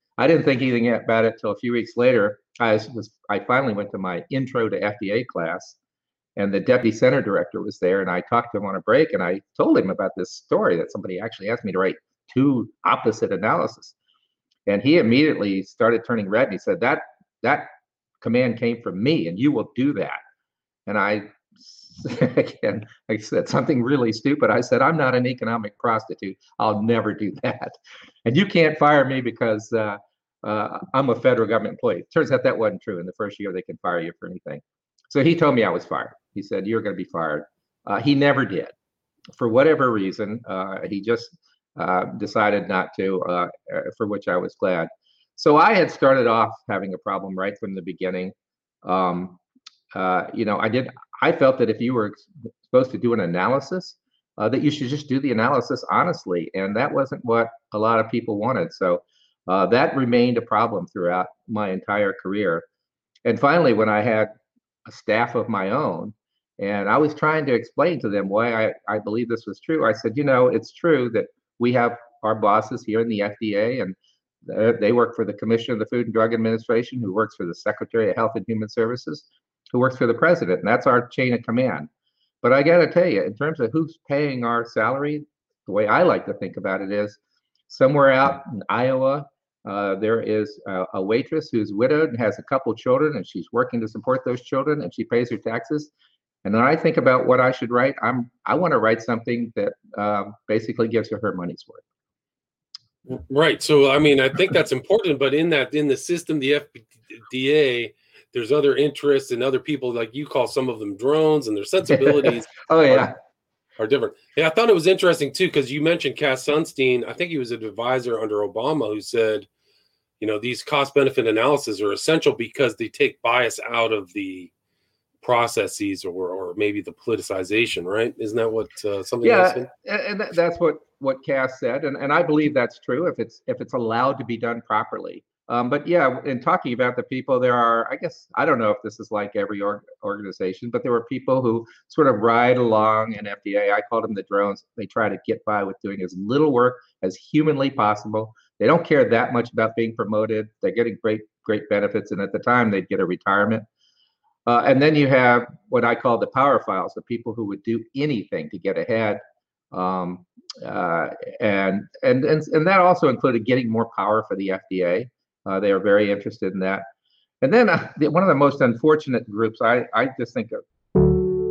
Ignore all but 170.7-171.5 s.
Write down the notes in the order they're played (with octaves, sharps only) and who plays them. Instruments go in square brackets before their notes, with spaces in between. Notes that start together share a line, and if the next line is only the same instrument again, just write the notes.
[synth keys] D2 D3 F#3 F#4 A4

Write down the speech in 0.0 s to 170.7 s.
I didn't think anything about it until a few weeks later. I was I finally went to my intro to FDA class, and the deputy center director was there, and I talked to him on a break, and I told him about this story that somebody actually asked me to write two opposite analysis, and he immediately started turning red, and he said that that command came from me, and you will do that. And I, again, I said something really stupid. I said, I'm not an economic prostitute. I'll never do that. And you can't fire me because uh, uh, I'm a federal government employee. Turns out that wasn't true. In the first year, they can fire you for anything. So he told me I was fired. He said, You're going to be fired. Uh, he never did. For whatever reason, uh, he just uh, decided not to, uh, for which I was glad. So I had started off having a problem right from the beginning. Um, you know, I did. I felt that if you were supposed to do an analysis, that you should just do the analysis honestly, and that wasn't what a lot of people wanted. So uh, that remained a problem throughout my entire career. And finally, when I had a staff of my own, and I was trying to explain to them why I, I believe this was true, I said, you know, it's true that we have our bosses here in the FDA, and they work for the Commissioner of the Food and Drug Administration, who works for the Secretary of Health and Human Services, who works for the President, and that's our chain of command. But I got to tell you, in terms of who's paying our salary, the way I like to think about it is somewhere out in Iowa uh, there is a, a, waitress who's widowed and has a couple children, and she's working to support those children, and she pays her taxes. And when I think about what I should write, I'm I want to write something that um, basically gives her her money's worth. Right. So I mean, I think that's important, but in that in the system, the FDA, there's other interests and other people like you call some of them drones and their sensibilities. oh yeah. Are, are different. Yeah, I thought it was interesting too because you mentioned Cass Sunstein. I think he was an advisor under Obama who said you know these cost benefit analyses are essential because they take bias out of the processes or or maybe the politicization right isn't that what uh, something yeah and that's what what cass said and, and i believe that's true if it's if it's allowed to be done properly um, but yeah in talking about the people there are i guess i don't know if this is like every org- organization but there were people who sort of ride along in fda i called them the drones they try to get by with doing as little work as humanly possible they don't care that much about being promoted. They're getting great, great benefits, and at the time they'd get a retirement. Uh, and then you have what I call the power files, the people who would do anything to get ahead. Um, uh, and, and, and, and that also included getting more power for the FDA. Uh, they are very interested in that. And then uh, the, one of the most unfortunate groups, I, I just think a